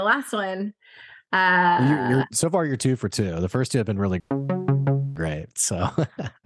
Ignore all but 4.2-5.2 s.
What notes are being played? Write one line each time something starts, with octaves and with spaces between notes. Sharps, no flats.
C#3
F#3
C#3
C#3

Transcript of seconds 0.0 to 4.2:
last one uh, you're, you're, so far, you're two for two. The first two have been really